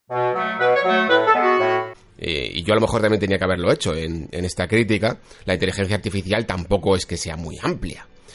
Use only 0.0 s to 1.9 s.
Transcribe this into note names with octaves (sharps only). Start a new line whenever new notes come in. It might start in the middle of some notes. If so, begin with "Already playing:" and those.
B2
F#3 A3
B2 B4
C#5
F#3 A3
C#5
A2 B4
A4
G#3 B3
F#4
A2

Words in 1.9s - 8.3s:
eh, y yo a lo mejor también tenía que haberlo hecho en, en esta crítica, la inteligencia artificial tampoco es que sea muy amplia.